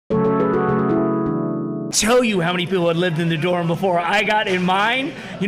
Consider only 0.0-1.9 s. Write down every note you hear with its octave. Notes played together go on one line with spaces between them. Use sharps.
C#3 F#3 A3 A4 C#5
A4 C#5
G#4 B4
F#4 A4
C#3 F#3 A3 G#4
F#4
E4 G#4
E3 B3 D4